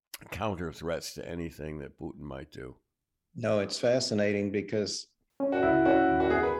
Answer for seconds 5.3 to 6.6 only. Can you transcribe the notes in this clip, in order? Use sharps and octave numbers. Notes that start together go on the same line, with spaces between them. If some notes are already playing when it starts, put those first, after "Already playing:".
C#4
F#4
C#2 E4
C#4 F#4
D#2
F#4
B3 G#4
B4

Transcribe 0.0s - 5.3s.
counter threats to anything that Putin might do. No, it's fascinating because